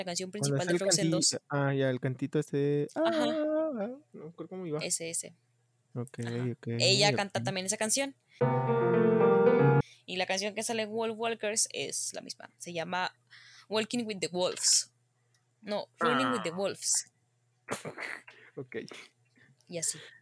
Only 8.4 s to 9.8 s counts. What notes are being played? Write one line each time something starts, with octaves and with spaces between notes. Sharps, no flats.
C3 B3
A#3
F3
A3
G3 A#3
B3
C#3